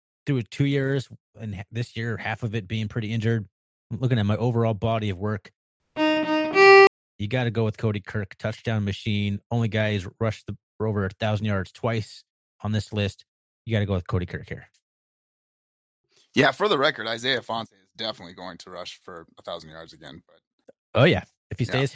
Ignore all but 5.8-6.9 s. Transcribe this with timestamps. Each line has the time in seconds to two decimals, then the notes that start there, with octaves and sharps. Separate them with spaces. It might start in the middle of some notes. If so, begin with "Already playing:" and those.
5.97 D#4
6.25 D#4
6.53 G4